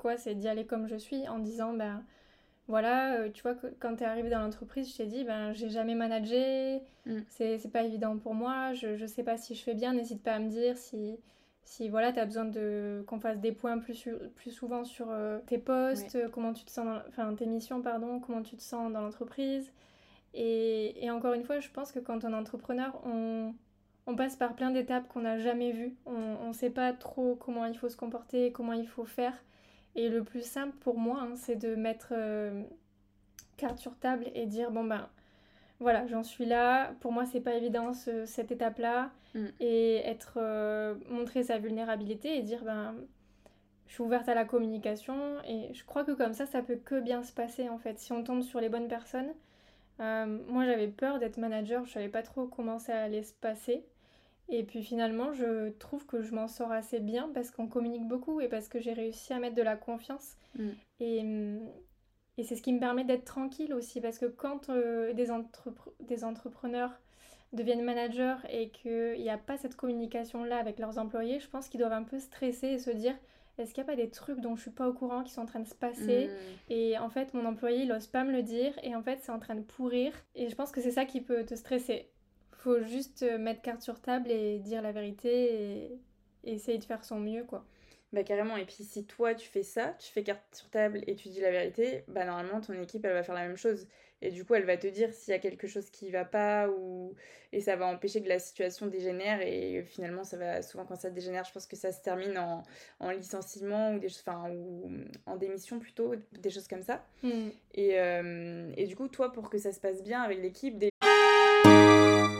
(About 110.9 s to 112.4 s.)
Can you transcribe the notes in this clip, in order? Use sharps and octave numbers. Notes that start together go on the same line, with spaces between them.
G#4 G5 A#5
G#2 D#4 D6 B6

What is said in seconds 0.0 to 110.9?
quoi? C'est d'y aller comme je suis en disant, bah, voilà, euh, tu vois, quand tu es arrivé dans l'entreprise, je t'ai dit, ben, j'ai jamais managé, mm. c'est pas évident pour moi, je, je sais pas si je fais bien, n'hésite pas à me dire si, si voilà, tu as besoin de qu'on fasse des points plus, plus souvent sur euh, tes postes, comment tu te sens dans, enfin tes missions pardon, comment tu te sens dans l'entreprise. Et, et, encore une fois, je pense que quand on est entrepreneur, on, on passe par plein d'étapes qu'on n'a jamais vues. On ne sait pas trop comment il faut se comporter, comment il faut faire. Et le plus simple pour moi, hein, c'est de mettre euh, carte sur table et dire bon ben voilà, j'en suis là. Pour moi, c'est pas évident cette étape-là. Mm. Et être euh, montrer sa vulnérabilité et dire ben je suis ouverte à la communication et je crois que comme ça, ça peut que bien se passer en fait. Si on tombe sur les bonnes personnes. Euh, moi, j'avais peur d'être manager, je savais pas trop comment ça allait se passer. Et puis finalement, je trouve que je m'en sors assez bien parce qu'on communique beaucoup et parce que j'ai réussi à mettre de la confiance. Mm. Et, et c'est ce qui me permet d'être tranquille aussi, parce que quand euh, des, des, entrepreneurs deviennent managers et qu'il n'y a pas cette communication-là avec leurs employés, je pense qu'ils doivent un peu stresser et se dire est-ce qu'il n'y a pas des trucs dont je suis pas au courant qui sont en train de se passer hmm. Et en fait, mon employé, il n'ose pas me le dire et en fait, c'est en train de pourrir. Et je pense que c'est ça qui peut te stresser. Faut juste mettre carte sur table et dire la vérité et, essaye de faire son mieux, quoi. Bah carrément, et puis si toi tu fais ça, tu fais carte sur table et tu dis la vérité, bah normalement ton équipe elle va faire la même chose. Et du coup elle va te dire s'il y a quelque chose qui va pas ou... Et ça va empêcher que la situation dégénère et finalement ça va souvent quand ça dégénère, je pense que ça se termine en, en licenciement ou, des... enfin, ou en démission plutôt, des choses comme ça. Hmm. Et, euh, et du coup toi pour que ça se passe bien avec l'équipe dès